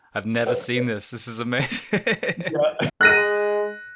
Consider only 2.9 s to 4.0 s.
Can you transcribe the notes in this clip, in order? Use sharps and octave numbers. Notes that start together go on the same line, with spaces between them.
G#3 F#6 A#6 D#7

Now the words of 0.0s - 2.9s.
I've never seen this. This is amazing.